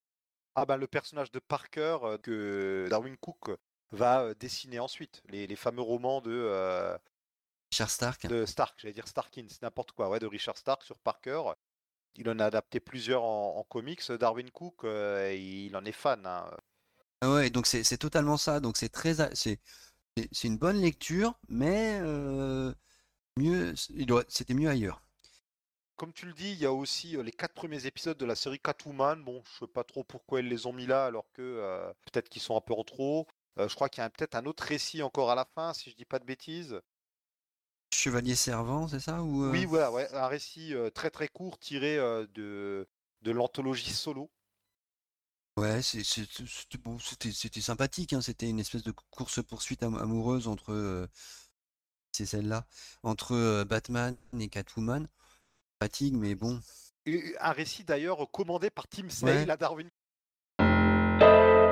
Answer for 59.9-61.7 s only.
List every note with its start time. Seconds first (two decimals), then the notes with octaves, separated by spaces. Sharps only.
60.59 F1
61.21 A4 C5 D#5 E5 B5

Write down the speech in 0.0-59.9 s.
Ah ben le personnage de Parker euh, que Darwin Cook va euh, dessiner ensuite, les, les fameux romans de, euh, Richard Stark. de Stark, j'allais dire Starkins, n'importe quoi, ouais, de Richard Stark sur Parker. Il en a adapté plusieurs en, comics. Darwin Cook, il en est fan. Hein. Ah ouais, donc c'est totalement ça. Donc c'est très, c'est une bonne lecture, mais mieux, c'était mieux ailleurs comme tu le dis, il y a aussi les quatre premiers épisodes de la série Catwoman. Bon, je sais pas trop pourquoi ils les ont mis là, alors que peut-être qu'ils sont un peu en trop. je crois qu'il y a peut-être un autre récit encore à la fin, si je dis pas de bêtises. Chevalier servant, c'est ça ou Oui, voilà, ouais, un récit très très court tiré de, de l'anthologie solo. Ouais, c'était bon, sympathique, hein. c'était une espèce de course-poursuite amoureuse entre, c'est celle-là, entre Batman et Catwoman fatigue, mais bon. Un récit d'ailleurs commandé par Tim Sale à Darwin